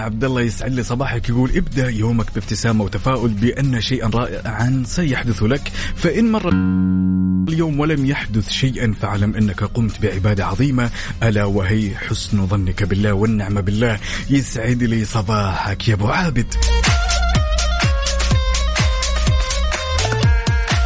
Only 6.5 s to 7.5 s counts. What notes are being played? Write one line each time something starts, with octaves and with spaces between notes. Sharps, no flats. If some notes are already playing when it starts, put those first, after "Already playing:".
F#2